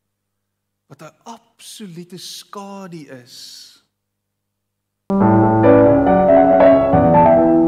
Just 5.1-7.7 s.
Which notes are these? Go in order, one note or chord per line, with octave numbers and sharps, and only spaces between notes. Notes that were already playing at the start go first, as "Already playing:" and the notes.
Already playing: G3
A2
A2
C#4 B4 D5
C#2
F#3 D5 F#5
C#3 E5
F#5
E5
C#4 F#5
C#5 E5
C#2
E2 D5 F#5
E2 A5
E5 G5
E3